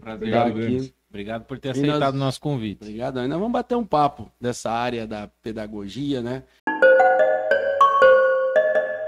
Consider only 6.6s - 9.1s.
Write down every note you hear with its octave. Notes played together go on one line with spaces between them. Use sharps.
D#4
C5
F#5
D#5
C#5
C#6
C5
D#5
D#5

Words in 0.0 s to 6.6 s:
estar Obrigado, aqui. Denis. Obrigado por ter aceitado nós- o nosso convite. Obrigado. Ainda vamos bater um papo dessa área da pedagogia, né?